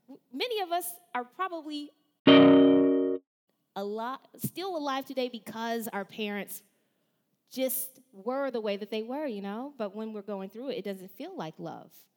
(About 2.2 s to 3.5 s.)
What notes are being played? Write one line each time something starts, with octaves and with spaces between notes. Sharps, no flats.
C#4 F#4 A#4 D5 D#5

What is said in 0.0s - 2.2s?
Many of us are probably